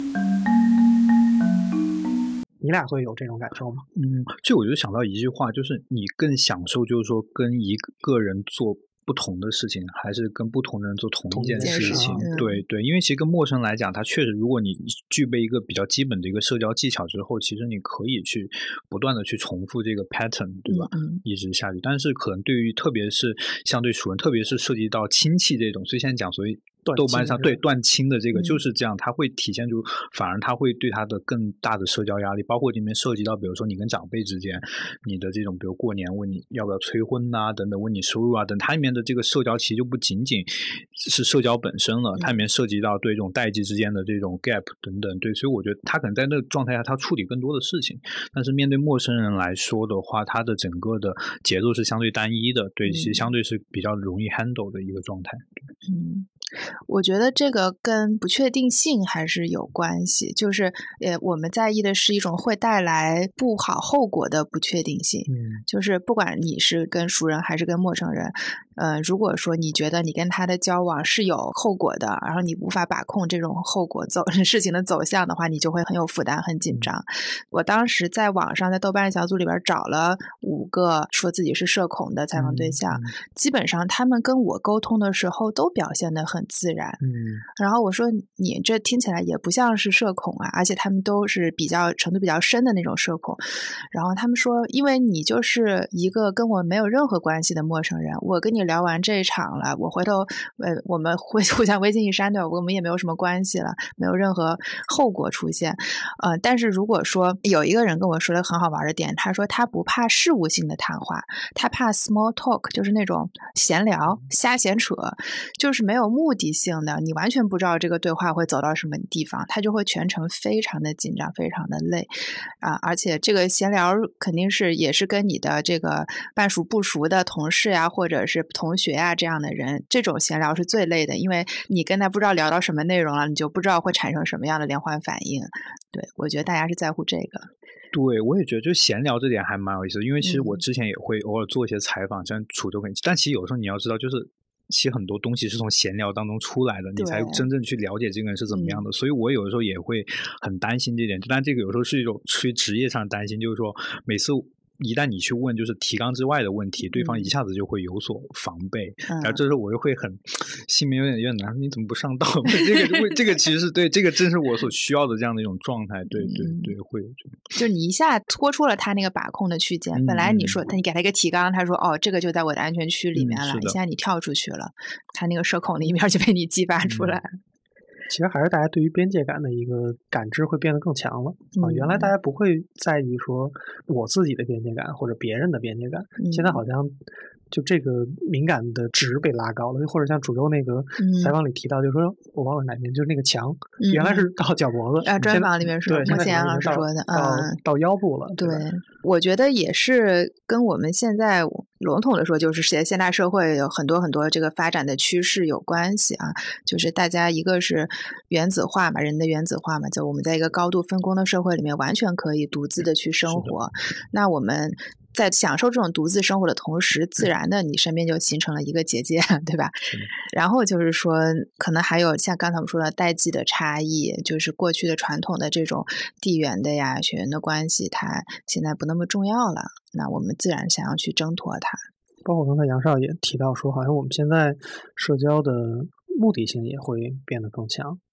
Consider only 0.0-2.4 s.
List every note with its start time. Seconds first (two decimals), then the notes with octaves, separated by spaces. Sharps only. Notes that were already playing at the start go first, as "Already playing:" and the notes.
Already playing: C#4
0.15 G3
0.46 A#3
0.78 A#3
1.09 A#3
1.41 F#3
1.72 D#4
2.05 B3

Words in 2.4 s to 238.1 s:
你俩会有这种感受吗？嗯，这我就想到一句话，就是你更享受，就是说跟一个人做。不同的事情，还是跟不同的人做同一件事情，对对，因为其实跟陌生人来讲，他确实，如果你具备一个比较基本的一个社交技巧之后，其实你可以去 不断的去重复这个 pattern，对吧？嗯，一直下去。但是可能对于特别是相对熟人，特别是涉及到亲戚这种，所以现在讲所谓豆瓣上对断亲的这个就是这样，它会体现出反而它会对他的更大的社交压力，包括里面涉及到，比如说你跟长辈之间，你的这种，比如过年问你要不要催婚呐，等等，问你收入啊，等，它里面。的这个社交其实就不仅仅 是社交本身了，它里面涉及到对这种代际之间的这种 gap 等等，对，所以我觉得他可能在那个状态下，他处理更多的事情。但是面对陌生人来说的话，他的整个的 节奏是相对单一的，对，其实相对是比较容易 handle 的一个状态。嗯。我觉得这个跟不确定性还是有关系，就是呃，我们在意的是一种会带来不好后果的不确定性。嗯，就是不管你是跟熟人还是跟陌生人，呃，如果说你觉得你跟他的交往是有后果的，然后你无法把控这种后果走 事情的走向的话，你就会很有负担、很紧张。我当时在网上在豆瓣小组里边找了五个说自己是社恐的采访对象，基本上他们跟我沟通的时候都表现的很。自然，嗯，然后我说你这听起来也不像是社恐啊，而且他们都是比较程度比较深的那种社恐。然后他们说，因为你就是一个跟我没有任何关系的陌生人，我跟你聊完这一场了，我回头呃我们会互相微信一删掉，我们也没有什么关系了，没有任何后果出现。呃，但是如果说有一个人跟我说了很好玩的点，他说他不怕事务性的谈话，他怕 small talk，就是那种闲聊、瞎闲扯，就是没有目。目的性的，你完全不知道这个对话会走到什么地方，他就会全程非常的紧张，非常的累啊！而且这个闲聊肯定是也是跟你的这个半熟不熟的同事呀，或者是同学啊这样的人，这种闲聊是最累的，因为你跟他不知道聊到什么内容了，你就不知道会产生什么样的连环反应。对我觉得大家是在乎这个。对，我也觉得就闲聊这点还蛮有意思，因为其实我之前也会偶尔做一些采访，像楚州跟，但其实有时候你要知道就是。其实很多东西是从闲聊当中出来的，你才真正去了解这个人是怎么样的。所以我有的时候也会很担心这点，但这个有时候是一种出于职业上的担心，就是说每次。一旦你去问就是提纲之外的问题，对方一下子就会有所防备，然后这时候我又会很心里面有点有点难，你怎么不上道？这个会这个其实是对这个正是我所需要的这样的一种状态，对对对，会有这种。就你一下拖出了他那个把控的区间，本来你说他你给他一个提纲，他说哦这个就在我的安全区里面了，现在你跳出去了，他那个社恐的一面就被你激发出来。其实还是大家对于边界感的一个感知会变得更强了啊！原来大家不会在意说我自己的边界感或者别人的边界感，现在好像就这个敏感的值被拉高了，或者像主流那个采访里提到，就是说我忘了哪篇，就是那个墙原来是到脚脖子，啊，专访里面说，对，莫贤老师说的，嗯，到腰部了。对，我觉得也是跟我们现在笼统的说，就是现现代社会有很多很多这个发展的趋势有关系啊。就是大家一个是原子化嘛，人的原子化嘛，就我们在一个高度分工的社会里面，完全可以独自的去生活。那我们。在享受这种独自生活的同时，自然的你身边就形成了一个结界， 对吧？然后就是说，可能还有像刚才我们说的代际的差异，就是过去的传统的这种地缘的呀、血缘的关系，它现在不那么重要了。那我们自然想要去挣脱它。包括刚才杨少也提到说，好像我们现在社交的目的性也会变得更强。